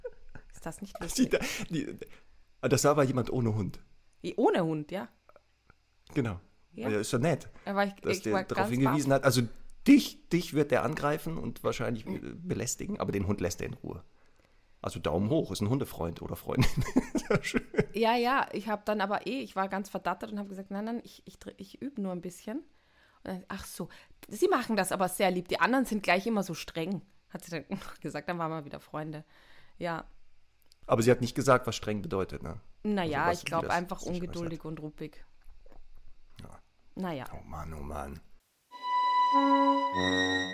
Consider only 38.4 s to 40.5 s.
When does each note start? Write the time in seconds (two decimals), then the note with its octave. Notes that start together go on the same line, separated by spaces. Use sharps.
38.76 B5
39.33 C#4
39.95 F#2 A#6 B6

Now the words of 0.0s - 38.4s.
Ist das nicht lustig? die, das war aber jemand ohne Hund. Ohne Hund, ja. Genau. Ja. Ja. Ist doch nett, war ich, dass ich der darauf hingewiesen hat. Also dich, dich wird der angreifen und wahrscheinlich äh, belästigen, aber den Hund lässt er in Ruhe. Also Daumen hoch, ist ein Hundefreund oder Freundin. Ja, ja, ich habe dann aber eh, ich war ganz verdattert und habe gesagt, nein, nein, ich, ich, ich übe nur ein bisschen. Und dann, ach so, Sie machen das aber sehr lieb. Die anderen sind gleich immer so streng, hat sie dann gesagt. Dann waren wir wieder Freunde. Ja, Aber sie hat nicht gesagt, was streng bedeutet, ne? naja, Also ich glaube einfach ungeduldig und ruppig. Ja. Naja, Oh Mann, oh Mann.